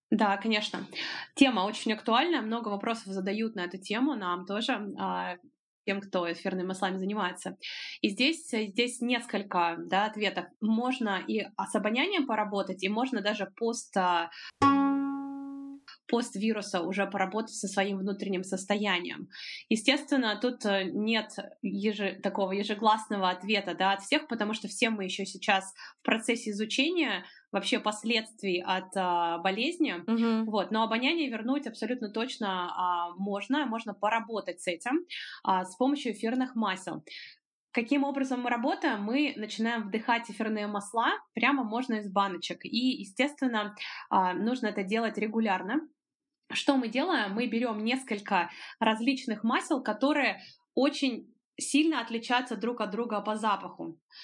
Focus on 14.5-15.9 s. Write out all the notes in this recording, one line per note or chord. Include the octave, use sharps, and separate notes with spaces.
C#4